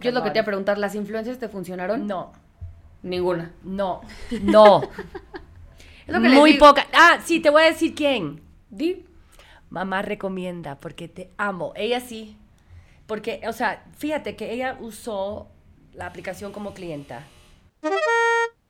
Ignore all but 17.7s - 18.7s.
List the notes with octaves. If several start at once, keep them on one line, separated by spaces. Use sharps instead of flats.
D#4
G4
E5
D#5
A#4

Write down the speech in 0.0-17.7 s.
Yo es lo que te iba a preguntar, ¿las influencias te funcionaron? No, Ninguna. no, no. Lo que Muy poca. Ah, sí, te voy a decir quién. Di. Mamá recomienda porque te amo. Ella sí. Porque, o sea, fíjate que ella usó la aplicación como clienta